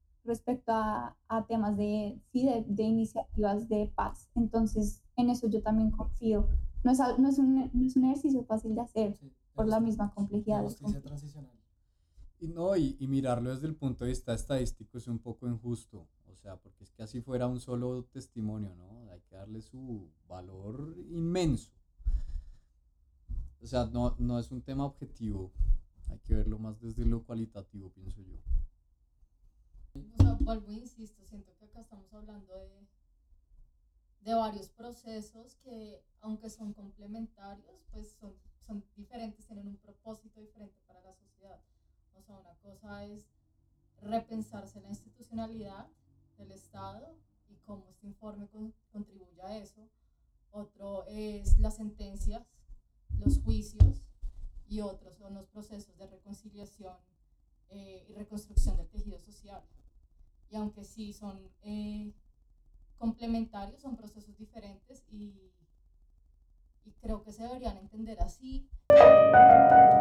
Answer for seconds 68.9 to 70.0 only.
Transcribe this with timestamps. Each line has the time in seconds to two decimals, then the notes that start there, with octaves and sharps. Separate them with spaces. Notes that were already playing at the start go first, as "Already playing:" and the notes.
Already playing: D5
69.00 D#5
69.34 F#5
69.49 F5
69.71 F#5